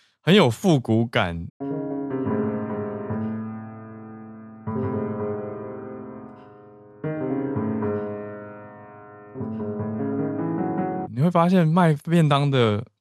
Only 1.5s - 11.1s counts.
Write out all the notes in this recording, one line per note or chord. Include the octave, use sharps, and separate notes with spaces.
C#3
D#3
C#3
C3
A2
G#2
G#2
A2
A2
C3
A2
G#2
G#2
D#3
C3
C#3
A2
G#2
C3
A2
G#2
A2
C#3
C#3
D#3
E3
F#3
F#3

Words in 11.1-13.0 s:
你会发现卖便当的。